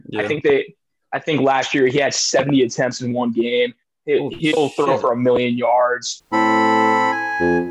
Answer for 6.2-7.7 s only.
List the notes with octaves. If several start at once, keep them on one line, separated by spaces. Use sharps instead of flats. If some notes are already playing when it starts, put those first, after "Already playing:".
A2 C4 A4 B5
G#5
F2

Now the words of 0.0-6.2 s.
Yeah. I think they, I think last year he had 70 attempts in one game. It, he'll throw for a million yards.